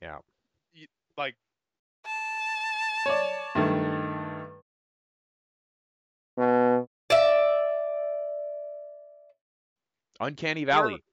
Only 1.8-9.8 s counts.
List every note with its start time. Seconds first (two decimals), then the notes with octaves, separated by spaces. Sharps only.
2.06 A5
3.06 C#5 D5
3.55 G2 D#3 A3
6.38 B2
7.10 D5 E5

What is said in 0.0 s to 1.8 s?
Yeah. y- like